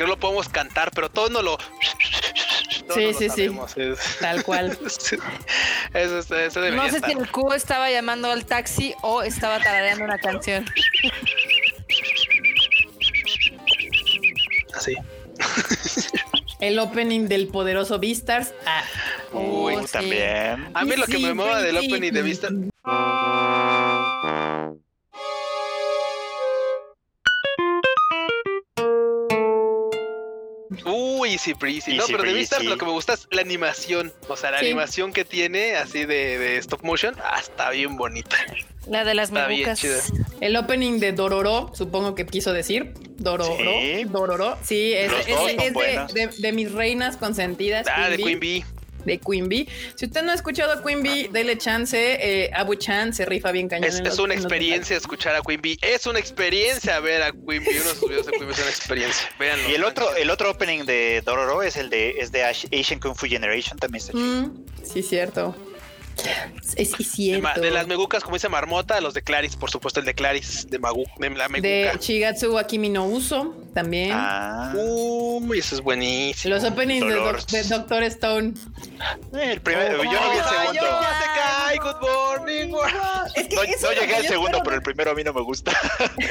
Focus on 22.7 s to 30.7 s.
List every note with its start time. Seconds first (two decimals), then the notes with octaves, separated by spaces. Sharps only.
22.87 B2 C4 D6
23.23 B2
24.23 D#2
25.17 G#4 C#5 D5
26.38 C5
27.27 F#6
27.45 C#5
27.59 F4
27.84 C5
27.97 D#6
28.11 E4
28.29 A#4
28.46 G4
28.77 A#3
29.30 A3
29.92 F5